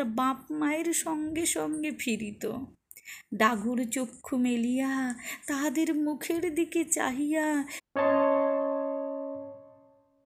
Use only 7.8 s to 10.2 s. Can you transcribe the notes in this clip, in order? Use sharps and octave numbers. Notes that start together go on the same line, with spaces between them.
C#4 C#5 D#5 A5 C6